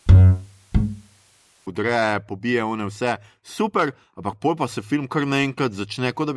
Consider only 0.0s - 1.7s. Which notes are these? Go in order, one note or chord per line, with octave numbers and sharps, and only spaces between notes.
F#2
G#2